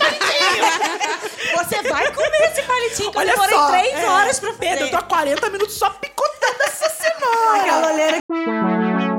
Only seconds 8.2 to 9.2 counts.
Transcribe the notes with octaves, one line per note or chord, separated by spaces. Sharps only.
E4
A3
F#3
A3
C#4